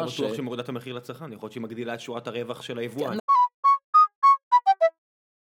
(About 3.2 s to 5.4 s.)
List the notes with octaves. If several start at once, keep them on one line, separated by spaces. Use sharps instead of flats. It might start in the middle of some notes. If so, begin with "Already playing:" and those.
C#6
B5
C#6
D#6
C#6
B5
G5
E5